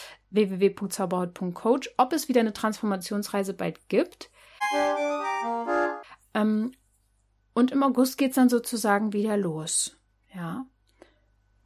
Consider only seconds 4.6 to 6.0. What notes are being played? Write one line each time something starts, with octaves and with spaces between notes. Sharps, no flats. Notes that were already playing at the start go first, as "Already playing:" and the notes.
Already playing: G#5 C6
D4 G4
D4 D6
D#6
G4 A#5 D6
A#3
D4 F4 G#4